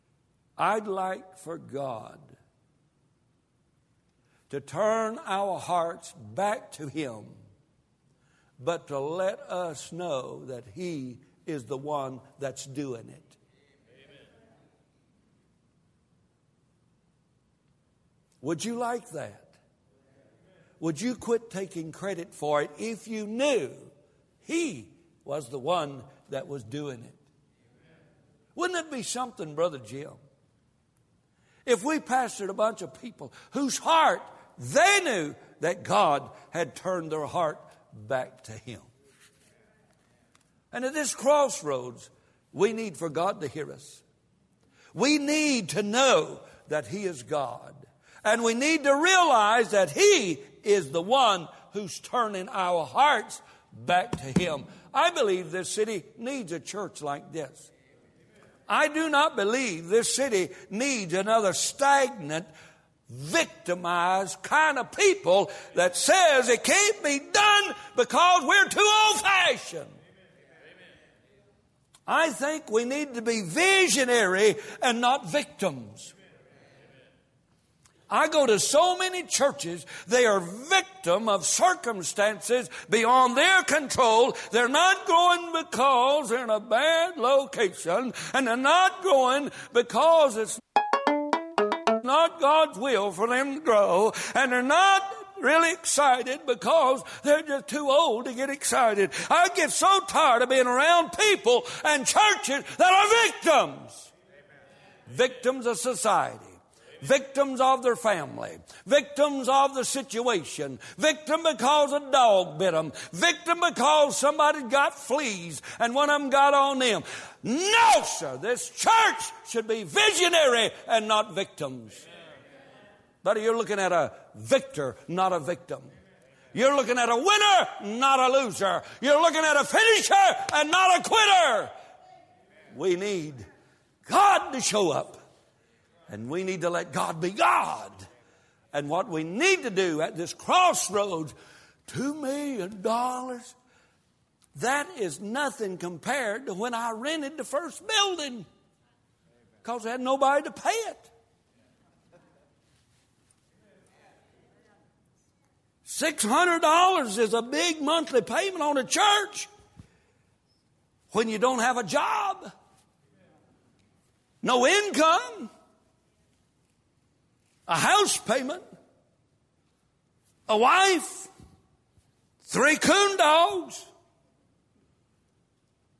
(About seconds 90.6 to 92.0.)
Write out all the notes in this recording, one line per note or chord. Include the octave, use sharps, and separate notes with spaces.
G#5
C#5
D4
E4
G#3
E4
A3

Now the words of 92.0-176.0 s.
not God's will for them to grow, and they're not really excited because they're just too old to get excited. I get so tired of being around people and churches that are victims. Victims of society victims of their family, victims of the situation, victim because a dog bit them, victim because somebody got fleas and one of them got on them. No, sir, this church should be visionary and not victims. But you're looking at a victor, not a victim. You're looking at a winner, not a loser. You're looking at a finisher and not a quitter. We need God to show up. And we need to let God be God. And what we need to do at this crossroads, two million dollars, that is nothing compared to when I rented the first building. Because I had nobody to pay it. $600 is a big monthly payment on a church when you don't have a job, no income a house payment, a wife, three coon dogs.